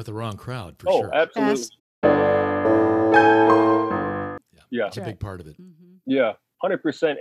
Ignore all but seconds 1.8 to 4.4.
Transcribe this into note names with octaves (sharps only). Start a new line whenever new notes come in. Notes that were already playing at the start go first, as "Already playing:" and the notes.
G1 D3 D4
A2
A4 G#5 G6
A#3 C6
G1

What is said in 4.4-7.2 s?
Yeah, yeah. That's a big part of it. Mm-hmm. Yeah, hundred percent.